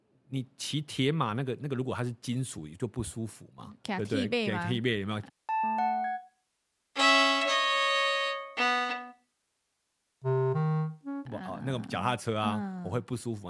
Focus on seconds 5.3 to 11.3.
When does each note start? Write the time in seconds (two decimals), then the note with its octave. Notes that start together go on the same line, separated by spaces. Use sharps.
5.49 A5
5.63 A3
5.78 F#5
6.04 G#6
6.95 C#4 E5
7.47 C#5 D#5
8.57 B3
10.24 C3
10.54 D#3
11.05 C#4